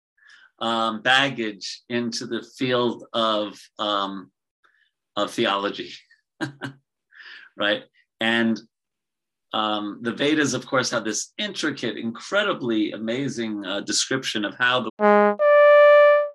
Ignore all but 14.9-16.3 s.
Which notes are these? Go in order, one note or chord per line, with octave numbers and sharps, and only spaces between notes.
G#3
D5